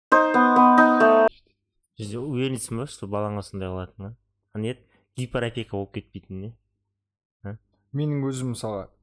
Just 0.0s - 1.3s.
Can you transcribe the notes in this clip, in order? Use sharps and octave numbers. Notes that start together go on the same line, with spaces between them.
D#4 C5
B3
B3
D#4
A3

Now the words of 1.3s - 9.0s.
işte сіз уверенсің ба что балаңа сондай қылатынына нет? Гиперопека болып кетпейтін не? Менің өзім мысалы